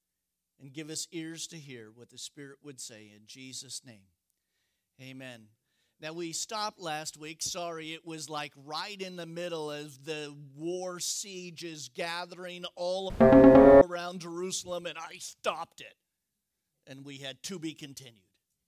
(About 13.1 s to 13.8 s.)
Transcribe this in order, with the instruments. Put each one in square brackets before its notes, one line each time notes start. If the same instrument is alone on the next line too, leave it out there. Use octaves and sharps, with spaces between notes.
[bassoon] C3 [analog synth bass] A#3
[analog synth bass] C#4
C#4
[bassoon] C#3 [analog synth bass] C#4